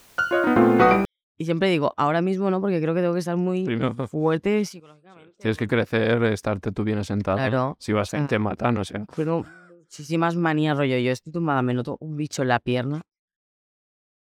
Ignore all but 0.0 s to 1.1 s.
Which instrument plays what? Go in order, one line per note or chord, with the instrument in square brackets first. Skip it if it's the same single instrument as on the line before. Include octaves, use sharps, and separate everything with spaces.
[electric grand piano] F6 F#6
F4 C#5 D#5
B3 D#4
A#2 A3 B3 C4 F4
B1 F#4 B4 F#5 D#6
G3 E4 D7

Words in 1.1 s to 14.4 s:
Y siempre digo, ahora mismo no, porque creo que tengo que estar muy Primero fuerte psicológicamente. tienes que crecer, estarte tú bien asentado. Claro. Si vas a Ah. te matan, o sea. Pero muchísimas manías, rollo. Yo estoy tumbada, me noto un bicho en la pierna.